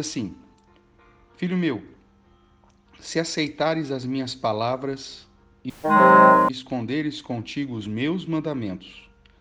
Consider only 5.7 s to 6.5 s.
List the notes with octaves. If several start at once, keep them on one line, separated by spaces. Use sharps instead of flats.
C3 D#3 F#3 G#3